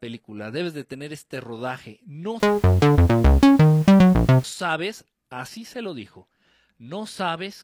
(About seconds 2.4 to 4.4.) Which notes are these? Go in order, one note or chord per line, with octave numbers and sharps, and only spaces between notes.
G#3
F#2
D3
F2
A#2
C#2
C#4
D#3
G3
F#3
A#1
C3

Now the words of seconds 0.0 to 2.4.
película, debes de tener este rodaje. No